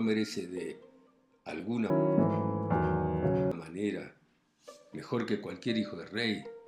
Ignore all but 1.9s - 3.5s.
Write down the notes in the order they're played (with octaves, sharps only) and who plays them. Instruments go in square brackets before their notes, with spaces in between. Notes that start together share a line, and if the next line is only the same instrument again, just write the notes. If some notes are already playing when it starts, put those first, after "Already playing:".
Already playing: [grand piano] D#3 F#3 C#4 E4
G#2 E3 A3 E4
E2 D#3 F#3
C#3 F#3 C#4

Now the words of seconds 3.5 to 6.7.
manera, mejor que cualquier hijo de rey,